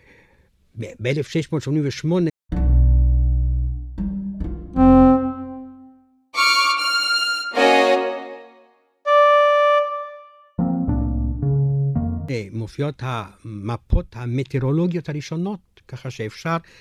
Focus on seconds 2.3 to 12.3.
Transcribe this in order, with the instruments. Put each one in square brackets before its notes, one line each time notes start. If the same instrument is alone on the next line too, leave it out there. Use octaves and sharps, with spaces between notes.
[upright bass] B1 D3
G3
D#4 F4
[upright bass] F1 [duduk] C4
[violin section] C#6 D6 F6
F6
A#3 C#4 F#4 C#5 D#5 G#5
[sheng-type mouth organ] D5
[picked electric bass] F3 A#3 C4
C2 A2 A#3 D4
C#3
F2 D#3 A#3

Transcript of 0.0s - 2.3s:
ב-1688